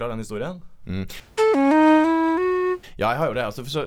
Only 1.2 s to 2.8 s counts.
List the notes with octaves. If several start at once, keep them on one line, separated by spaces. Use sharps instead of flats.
A4
C#4
D#4
E4
F#4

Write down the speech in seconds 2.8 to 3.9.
Ja, jeg har jo det. Altså, så,